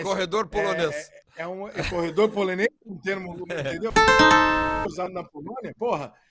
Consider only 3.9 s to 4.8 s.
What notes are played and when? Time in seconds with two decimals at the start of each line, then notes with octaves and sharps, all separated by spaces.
3.96 A4
4.08 C5
4.19 D#4
4.31 A4